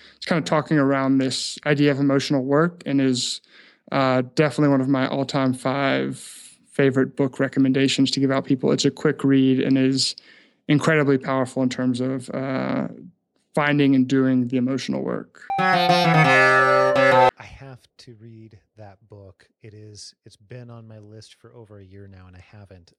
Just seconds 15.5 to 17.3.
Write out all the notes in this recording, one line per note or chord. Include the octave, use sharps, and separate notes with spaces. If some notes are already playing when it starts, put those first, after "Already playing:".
Already playing: G5
F#3
F3 F#5
F3
E3
D#3
C3
D#5
C#5
D5
C3 C#5
B2 C5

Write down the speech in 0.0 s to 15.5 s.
It's kind of talking around this idea of emotional work and is uh, definitely one of my all time five favorite book recommendations to give out people. It's a quick read and is incredibly powerful in terms of uh, finding and doing the emotional work.